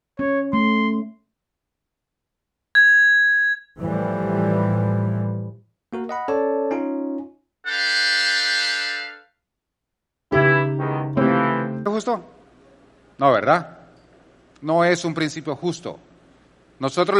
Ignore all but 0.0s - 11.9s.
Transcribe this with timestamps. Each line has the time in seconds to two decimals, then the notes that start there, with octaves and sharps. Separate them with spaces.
0.19 C#4 C#5
0.53 A3 C6
2.75 G#6
3.79 A2 E3 F3 G3
5.93 A#3 F#4 A#4
6.09 D#5 F#5 B5
6.28 C#4 A4 C#5 D5 A5
6.71 C#4 D#4 F4
7.66 D4 A4 B4 F5 G5
10.32 C#3 E3 D#4 E4 G4
10.78 E2 G#2 D#3
11.17 C3 E3 F3 A3 C4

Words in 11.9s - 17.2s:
justo? No, ¿verdad? No es un principio justo. Nosotros